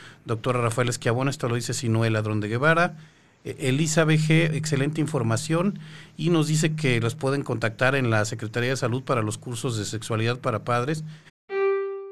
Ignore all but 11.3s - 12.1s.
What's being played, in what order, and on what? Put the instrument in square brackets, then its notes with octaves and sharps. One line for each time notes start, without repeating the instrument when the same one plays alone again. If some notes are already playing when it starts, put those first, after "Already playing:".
[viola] G4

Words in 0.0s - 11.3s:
Doctora Rafael Esquiabón, esto lo dice Sinuel Ladrón de Guevara. Eh, Elisa BG, excelente información y nos dice que los pueden contactar en la Secretaría de Salud para los cursos de sexualidad para padres.